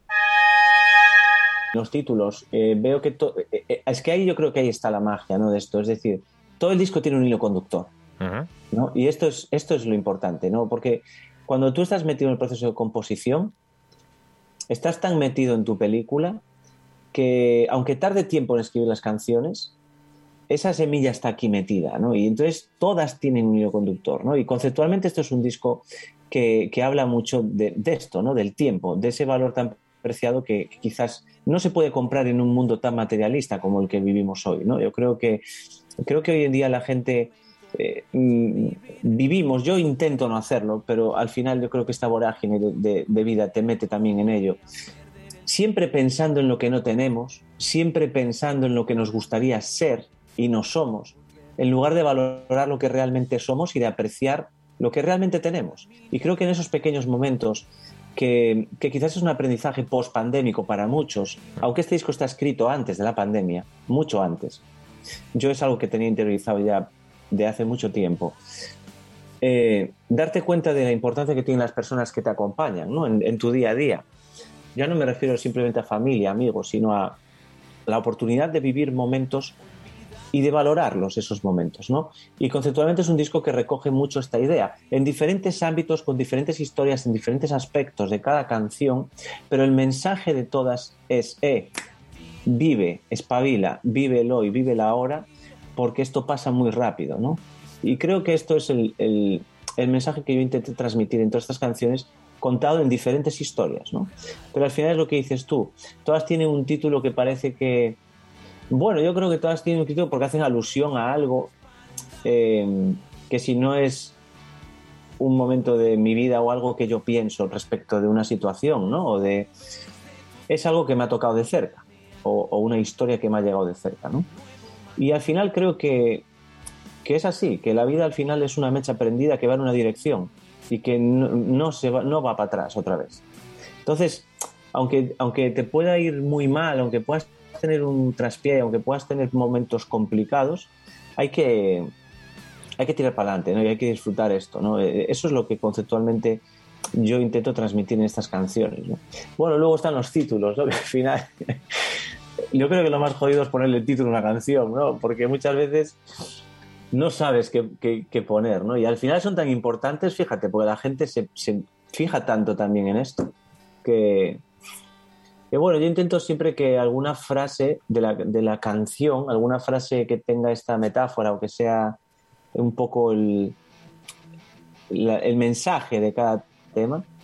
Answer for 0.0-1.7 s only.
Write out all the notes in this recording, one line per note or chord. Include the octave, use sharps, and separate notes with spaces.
D#5 G#5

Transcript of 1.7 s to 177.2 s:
los títulos, eh, veo que eh, eh, es que ahí yo creo que ahí está la magia ¿no? de esto. Es decir, todo el disco tiene un hilo conductor. ¿no? Y esto es, esto es lo importante, ¿no? Porque cuando tú estás metido en el proceso de composición, estás tan metido en tu película que, aunque tarde tiempo en escribir las canciones, esa semilla está aquí metida, ¿no? Y entonces todas tienen un hilo conductor, ¿no? Y conceptualmente esto es un disco que, que habla mucho de, de esto, ¿no? Del tiempo, de ese valor tan que, que quizás no se puede comprar en un mundo tan materialista como el que vivimos hoy, ¿no? Yo creo que, creo que hoy en día la gente eh, mm, vivimos, yo intento no hacerlo, pero al final yo creo que esta vorágine de, de- de vida te mete también en ello. Siempre pensando en lo que no tenemos, siempre pensando en lo que nos gustaría ser y no somos, en lugar de valorar lo que realmente somos y de apreciar lo que realmente tenemos. Y creo que en esos pequeños momentos, que, que quizás es un aprendizaje post-pandémico para muchos, aunque este disco está escrito antes de la pandemia, mucho antes, yo es algo que tenía interiorizado ya de hace mucho tiempo. Eh, darte cuenta de la importancia que tienen las personas que te acompañan ¿no? en, en tu día a día. Ya no me refiero simplemente a familia, amigos, sino a la oportunidad de vivir momentos y de valorarlos esos momentos, ¿no? Y conceptualmente es un disco que recoge mucho esta idea, en diferentes ámbitos, con diferentes historias, en diferentes aspectos de cada canción, pero el mensaje de todas es, eh, vive, espabila, vive el hoy, vive la ahora, porque esto pasa muy rápido, ¿no? Y creo que esto es el, el- el mensaje que yo intenté transmitir en todas estas canciones, contado en diferentes historias, ¿no? Pero al final es lo que dices tú, todas tienen un título que parece que, bueno, yo creo que todas tienen un título porque hacen alusión a algo eh, que si no es un momento de mi vida o algo que yo pienso respecto de una situación, ¿no? O de es algo que me ha tocado de cerca o, una historia que me ha llegado de cerca, ¿no? Y al final creo que, que es así, que la vida al final es una mecha prendida que va en una dirección y que no, no se va, no va para atrás otra vez. Entonces, aunque, aunque te pueda ir muy mal, aunque puedas tener un traspié, aunque puedas tener momentos complicados, hay que, hay que tirar para adelante ¿no? y hay que disfrutar esto. ¿no? Eh, Eso es lo que conceptualmente yo intento transmitir en estas canciones. ¿no? Bueno, luego están los títulos, ¿no? al final yo creo que lo más jodido es ponerle título a una canción, ¿no? porque muchas veces no sabes qué poner, ¿no? Y al final son tan importantes, fíjate, porque la gente se, se fija tanto también en esto, que, que bueno, yo intento siempre que alguna frase de la, de la canción, alguna frase que tenga esta metáfora o que sea un poco el, la- el mensaje de cada tema,